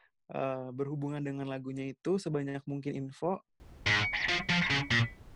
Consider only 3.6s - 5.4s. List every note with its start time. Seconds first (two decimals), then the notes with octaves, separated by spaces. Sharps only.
3.87 G#2
4.29 F3
4.49 F3
4.70 C#3
4.91 A#2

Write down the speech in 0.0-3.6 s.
uh, berhubungan dengan lagunya itu sebanyak mungkin info